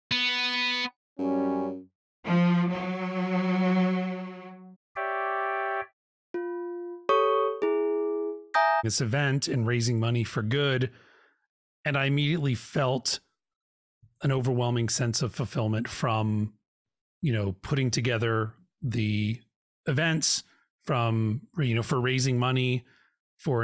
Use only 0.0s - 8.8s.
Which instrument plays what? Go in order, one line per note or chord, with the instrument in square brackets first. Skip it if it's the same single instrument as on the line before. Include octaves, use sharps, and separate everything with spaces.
[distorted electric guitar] B3
[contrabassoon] F#2 [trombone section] G3 C#4
[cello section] F3
F#3
[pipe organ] G4 C#5 D5 E5 G5
[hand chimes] F4
G4 A4 C#5 C#6 D#6
E4 G#4
E5 G#5 A#5 D#6 G6 A#6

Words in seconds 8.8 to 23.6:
this event and raising money for good. And I immediately felt an overwhelming sense of fulfillment from, you know, putting together the events, from you know for raising money, for